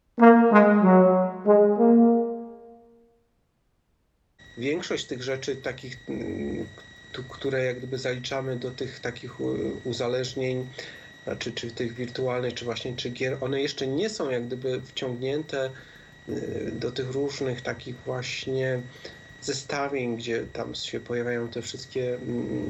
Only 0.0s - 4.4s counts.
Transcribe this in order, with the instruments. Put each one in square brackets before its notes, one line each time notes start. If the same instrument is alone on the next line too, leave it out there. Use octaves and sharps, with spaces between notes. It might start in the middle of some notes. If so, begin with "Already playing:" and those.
[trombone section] A#3
G#3
F#3
G#3
A#3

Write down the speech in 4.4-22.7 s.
większość tych rzeczy takich, które jak gdyby zaliczamy do tych takich uzależnień, znaczy czy tych wirtualnych, czy właśnie czy gier, one jeszcze nie są jak gdyby wciągnięte e, do tych różnych takich właśnie zestawień, gdzie tam się pojawiają te wszystkie